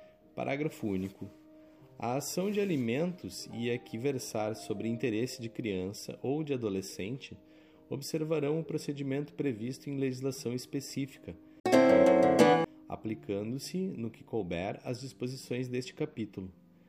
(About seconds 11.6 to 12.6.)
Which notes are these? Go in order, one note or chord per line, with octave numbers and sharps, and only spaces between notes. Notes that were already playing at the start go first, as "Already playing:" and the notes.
F#4
D3 C4 E4
F#2
F#2
D3
E3 B3 D4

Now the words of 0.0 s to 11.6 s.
Parágrafo único. A ação de alimentos e a que versar sobre interesse de criança ou de adolescente observarão o procedimento previsto em legislação específica,